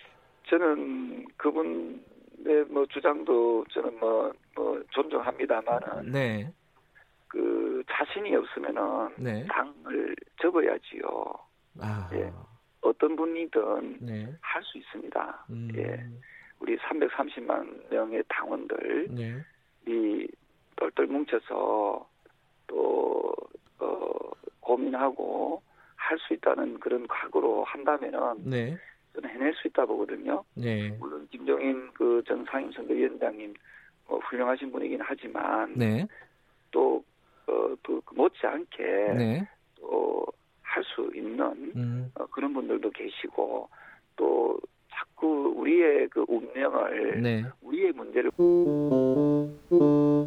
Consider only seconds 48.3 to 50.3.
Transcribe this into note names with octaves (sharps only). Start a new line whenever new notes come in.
F3
D3
C3
D3
F3
D3